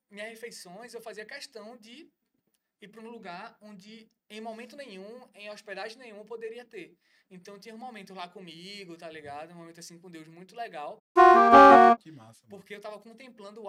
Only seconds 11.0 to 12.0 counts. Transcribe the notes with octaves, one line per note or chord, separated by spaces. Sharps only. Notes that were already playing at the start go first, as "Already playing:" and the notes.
F4 F#4
A#3 G4
C#4 G4
A#3 F#4